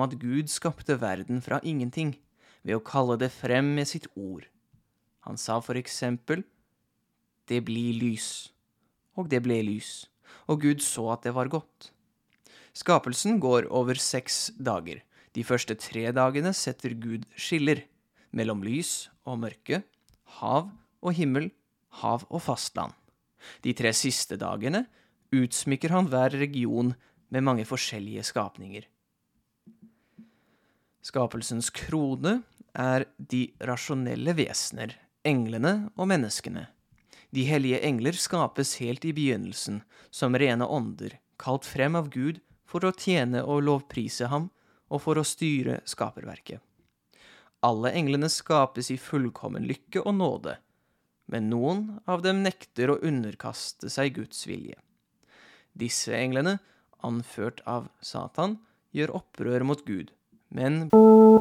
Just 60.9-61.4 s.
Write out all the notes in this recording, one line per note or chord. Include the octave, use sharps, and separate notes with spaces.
A3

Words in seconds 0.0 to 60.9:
at Gud skapte verden fra ingenting ved å kalle det frem med sitt ord. Han sa for eksempel Det blir lys. Og det ble lys. Og Gud så at det var godt. Skapelsen går over seks dager. De første tre dagene setter Gud skiller mellom lys og mørke, hav og himmel, hav og fastland. De tre siste dagene utsmykker han hver region med mange forskjellige skapninger. Skapelsens krone er de rasjonelle vesener, englene og menneskene. De hellige engler skapes helt i begynnelsen, som rene ånder, kalt frem av Gud for å tjene og lovprise ham, og for å styre skaperverket. Alle englene skapes i fullkommen lykke og nåde, men noen av dem nekter å underkaste seg Guds vilje. Disse englene, anført av Satan, gjør opprør mot Gud, men